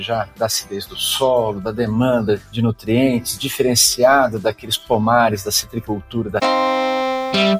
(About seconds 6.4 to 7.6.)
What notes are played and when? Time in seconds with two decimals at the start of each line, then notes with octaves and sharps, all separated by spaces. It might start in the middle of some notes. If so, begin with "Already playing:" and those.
6.42 C4 D#4 F5 C6
7.34 G3 E5